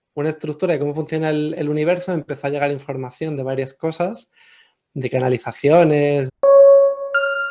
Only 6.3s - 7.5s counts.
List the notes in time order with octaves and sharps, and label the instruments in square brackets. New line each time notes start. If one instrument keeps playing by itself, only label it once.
[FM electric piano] C#5
F6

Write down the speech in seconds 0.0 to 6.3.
una estructura de cómo funciona el, universo, empezó a llegar información de varias cosas, de canalizaciones,